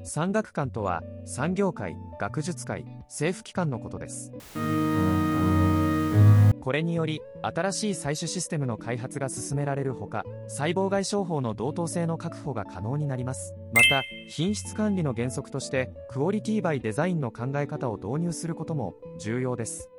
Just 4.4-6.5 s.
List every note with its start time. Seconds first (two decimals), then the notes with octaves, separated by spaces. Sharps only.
4.55 G#2 D#3 A#3 D#4
4.94 F#2
5.33 F#2
6.11 G#2 D#3 G#3 B3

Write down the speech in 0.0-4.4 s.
産学官とは産業界、学術界、政府機関のことです。